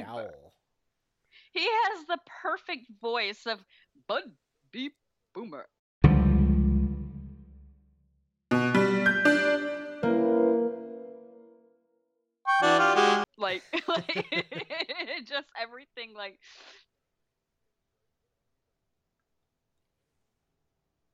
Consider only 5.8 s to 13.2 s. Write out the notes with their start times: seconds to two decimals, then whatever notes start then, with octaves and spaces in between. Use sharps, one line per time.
6.04 C#2 D3 F3 G3
8.51 B2
8.75 G3
9.06 G6
9.25 D4
10.03 A#3 C#4 E4 B4
12.47 G5 C#6
12.62 E3 D4 F#4
12.79 F4 G4
12.95 G#3 F#4 G4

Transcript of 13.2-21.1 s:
Like, like just everything like